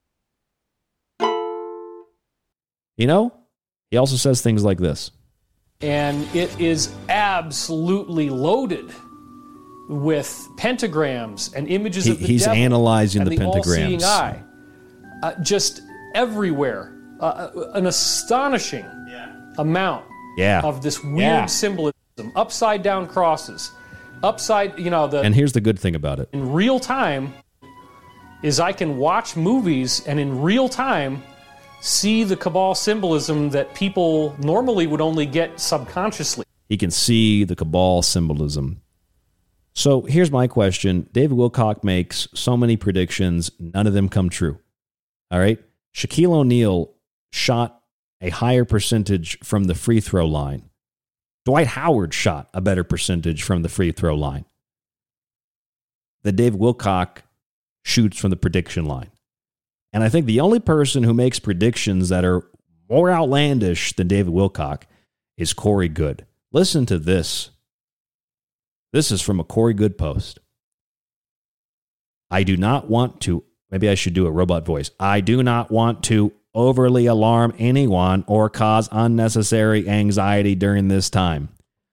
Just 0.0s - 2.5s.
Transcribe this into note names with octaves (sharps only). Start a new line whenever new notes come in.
F4 A4 B5